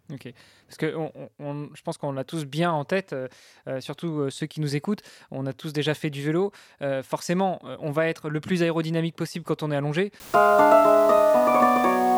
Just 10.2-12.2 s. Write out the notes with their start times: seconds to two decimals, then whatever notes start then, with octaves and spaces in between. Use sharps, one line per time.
10.34 G#3 F5
10.59 D4 F5
10.71 E5
10.85 G#3
11.09 D4 D#5
11.34 B3
11.47 D5
11.54 C#5
11.60 B3 D5
11.76 D5
11.84 F#3 C#5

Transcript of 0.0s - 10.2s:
Ok, parce que on, je pense qu'on l'a tous bien en tête, euh, euh, surtout euh, ceux qui nous écoutent. On a tous déjà fait du vélo. forcément, on va être le plus aérodynamique possible quand on est allongé.